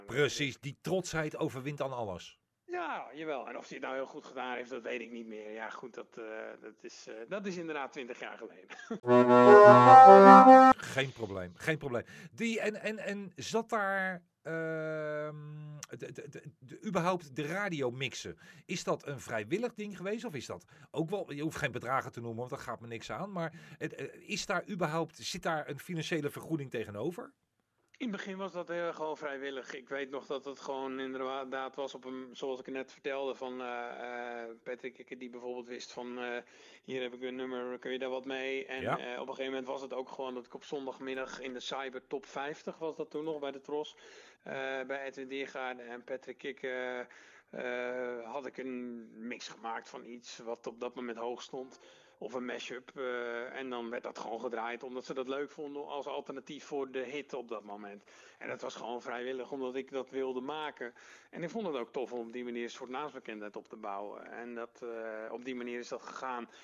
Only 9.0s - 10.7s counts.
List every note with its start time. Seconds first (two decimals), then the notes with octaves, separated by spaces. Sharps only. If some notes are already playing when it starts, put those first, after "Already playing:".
9.06 B2
9.26 B2
9.45 G#3
9.65 B2
9.86 C4
10.06 G3
10.25 C4
10.46 C4